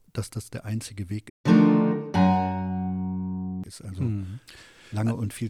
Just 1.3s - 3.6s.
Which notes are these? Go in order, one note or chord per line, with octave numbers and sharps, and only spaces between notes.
D3 D#3 F3 A3 D4 D#4
F#2 F#5 G#5 A#5